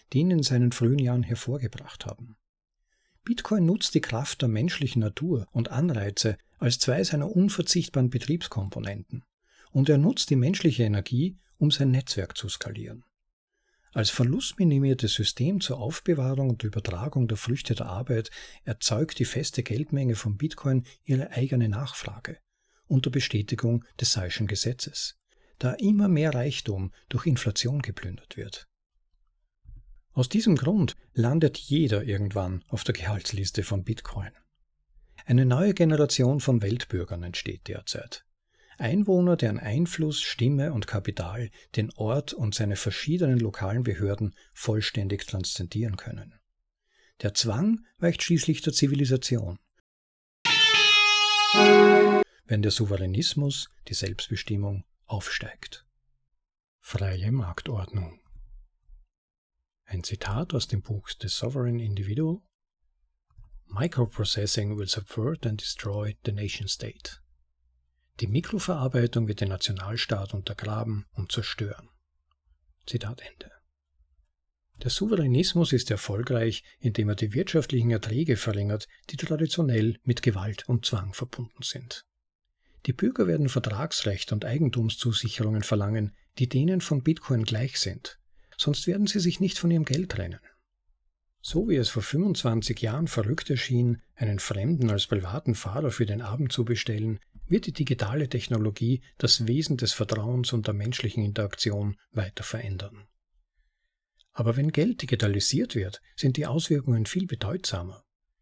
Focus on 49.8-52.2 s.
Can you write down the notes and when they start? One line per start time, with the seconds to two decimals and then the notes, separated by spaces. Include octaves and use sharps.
50.46 A4 A#4
50.75 G#4
51.55 G#3 F#4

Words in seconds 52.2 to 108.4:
wenn der Souveränismus, die Selbstbestimmung, aufsteigt. Freie Marktordnung. Ein Zitat aus dem Buch The Sovereign Individual. Microprocessing will subvert and destroy the nation state. Die Mikroverarbeitung wird den Nationalstaat untergraben und zerstören. Zitat Ende. Der Souveränismus ist erfolgreich, indem er die wirtschaftlichen Erträge verringert, die traditionell mit Gewalt und Zwang verbunden sind. Die Bürger werden Vertragsrecht und Eigentumszusicherungen verlangen, die denen von Bitcoin gleich sind, sonst werden sie sich nicht von ihrem Geld trennen. So wie es vor 25 Jahren verrückt erschien, einen Fremden als privaten Fahrer für den Abend zu bestellen, wird die digitale Technologie das Wesen des Vertrauens und der menschlichen Interaktion weiter verändern. Aber wenn Geld digitalisiert wird, sind die Auswirkungen viel bedeutsamer.